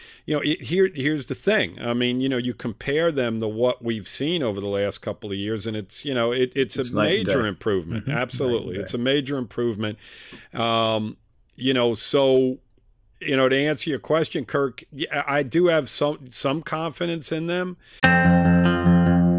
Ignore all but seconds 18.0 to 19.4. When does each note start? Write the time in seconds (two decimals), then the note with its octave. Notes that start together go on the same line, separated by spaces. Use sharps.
18.04 F2 C4
18.25 F2
18.45 F2
18.65 F3
18.86 F2
19.06 F2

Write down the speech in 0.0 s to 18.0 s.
you know, it, here here's the thing. I mean, you know, you compare them to what we've seen over the last couple of years and it's, you know, it, it's, It's a major improvement. Absolutely. It's a major improvement. Um, you know, so you know, to answer your question, Kirk, I do have some some confidence in them,